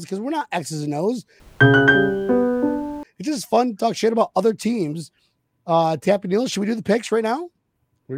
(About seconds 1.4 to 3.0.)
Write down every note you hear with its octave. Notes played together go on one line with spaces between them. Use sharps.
C#3 G6
F#6
G6
G3
B3
D4